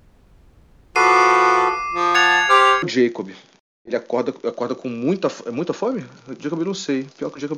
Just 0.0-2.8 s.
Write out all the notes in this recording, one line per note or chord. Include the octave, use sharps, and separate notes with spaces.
F3 F#4 A4 B4 D6 C7 D#7
F3
F#5 A5 G#6 C#7 F7
G4 C5 D6 F6